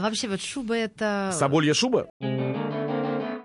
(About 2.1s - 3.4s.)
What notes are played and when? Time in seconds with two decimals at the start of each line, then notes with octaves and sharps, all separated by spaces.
2.21 C3 G#3
2.38 G3 A3
2.54 D3 G#3 A#3
2.71 A3 B3
2.88 A#3 C4
3.03 A#3 C4
3.20 A3 B3